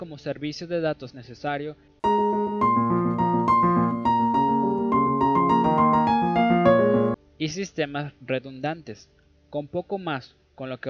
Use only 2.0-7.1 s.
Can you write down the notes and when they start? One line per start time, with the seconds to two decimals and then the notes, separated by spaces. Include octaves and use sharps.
2.04 G#3 A#5
2.18 G#3
2.33 G#3
2.47 G#3
2.61 A#2 C6
2.76 A#2
2.90 F3
3.05 A#2
3.18 F3 A#5
3.33 A#2
3.47 A#2 C6
3.63 F3
3.76 A#2
3.91 A#2
4.05 A#2 A#5
4.20 A#3
4.34 C#3 A#5
4.48 A#3
4.63 G3
4.78 A#3
4.92 C#3 C6
5.06 C#3
5.21 C#3 A#5
5.35 F3 C6
5.49 A#3 A#5
5.64 D#3 A#5
5.78 A#3 C6
5.93 A#3 A#5
6.07 A#3 G#5
6.22 F3
6.36 A#3 F5
6.50 F3
6.65 A#2 C#5
6.79 G#3
6.94 A#2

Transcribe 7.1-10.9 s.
y sistemas redundantes, con poco más con lo que